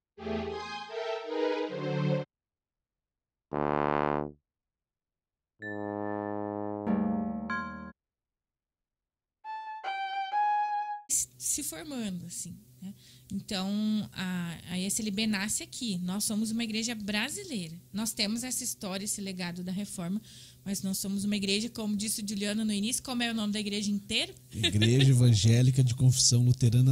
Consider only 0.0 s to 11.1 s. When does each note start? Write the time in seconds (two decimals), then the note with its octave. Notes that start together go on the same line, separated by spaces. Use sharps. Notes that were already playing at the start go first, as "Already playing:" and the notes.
0.16 E2 A3 G4 G#4
0.46 G#5 C6 D#6 G6
0.86 A4 A#4 E5 G5
1.23 D#4 G#4 A#4 B4
1.65 D3 F#3 C5
3.52 D2
5.62 G#2 A6
6.87 D#2 G3 A3
7.50 C6 F6 G#6
9.45 A5
9.84 G5
10.31 G#5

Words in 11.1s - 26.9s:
se se formando, assim. né? Então, a, a SLB nasce aqui. Nós somos uma igreja brasileira. Nós temos essa história, esse legado da reforma, mas nós somos uma igreja, como disse o Juliano no início, como é o nome da igreja inteira? Igreja Evangélica de Confissão Luterana